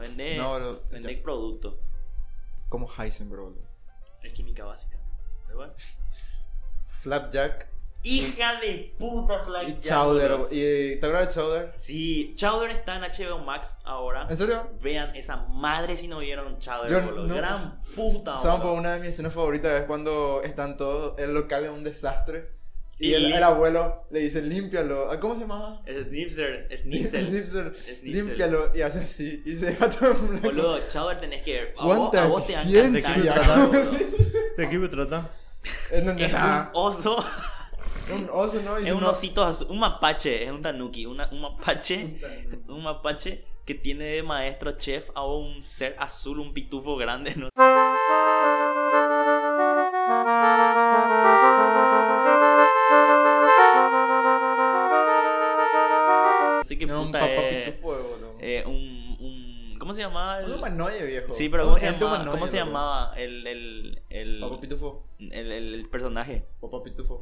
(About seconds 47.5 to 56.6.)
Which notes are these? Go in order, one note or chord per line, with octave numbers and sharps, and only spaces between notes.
C4 C5
A4
A4
D#4
A4
D4
D4
D4
D4 A4
A4
D4
D4
F#4
F#4
F#4
A#3
A#3 A#4
A4
A#3
A#3
A3
A3
G4
C4
A3
C4
A3
C4
D4 C5
A4
A4
A4
D4
D4
A4
A4
C5
F#4 A#4
C4
C4
C4
C4
C4
C4
F#4
D#4 A#4
A4
D#4
A4
A4 A#4
D#4
D#4
F#4
G4
D4